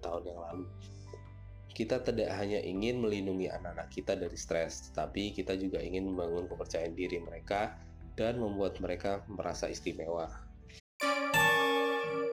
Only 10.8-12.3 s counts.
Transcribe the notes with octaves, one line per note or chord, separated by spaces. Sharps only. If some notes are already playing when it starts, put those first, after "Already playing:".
C#4 D5 C6 D7
A#4 G#5 A5 C#6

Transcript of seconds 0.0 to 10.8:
tahun yang lalu. Kita tidak hanya ingin melindungi anak-anak kita dari stres, tetapi kita juga ingin membangun kepercayaan diri mereka dan membuat mereka merasa istimewa.